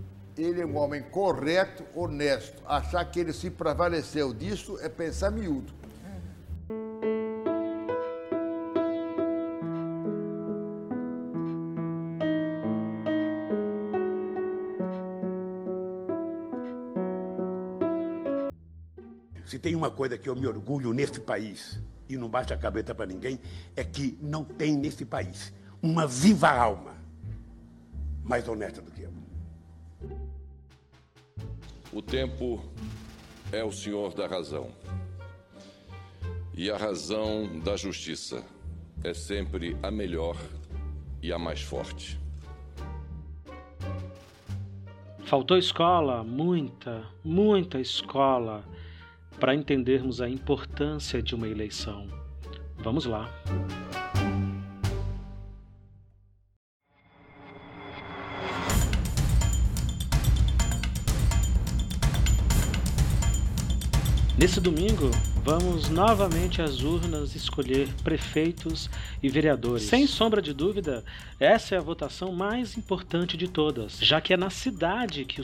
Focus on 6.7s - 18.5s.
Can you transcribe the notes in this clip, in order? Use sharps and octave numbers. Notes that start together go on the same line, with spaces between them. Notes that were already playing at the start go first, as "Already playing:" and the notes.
Already playing: A3
A3
E4
B4
E4
E4
E4
E3
G#3
G#3
B3
E3
E3
D#4
A2
D#4
G#3
F#4
F#4
F#3
F#3
F#3
E4
B3
F#3
F#3
E4
C#4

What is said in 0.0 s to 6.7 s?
Ele é um homem correto, honesto. Achar que ele se prevaleceu disso é pensar miúdo.